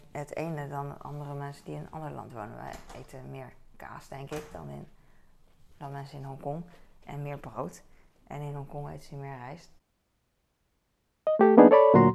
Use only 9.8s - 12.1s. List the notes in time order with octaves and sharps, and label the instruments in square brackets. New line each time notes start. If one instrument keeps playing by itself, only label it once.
[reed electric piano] D#5
A3 G4 A4
F#3 A#3 B3 D4 D#4 G#4
A4 C#5 D5 B5
D2 A#2 F#3 F#4 A#5 C6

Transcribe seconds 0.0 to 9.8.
het ene dan andere mensen die in een ander land wonen. Wij eten meer kaas, denk ik, dan, in, dan mensen in Hongkong. En meer brood. En in Hongkong eten ze meer rijst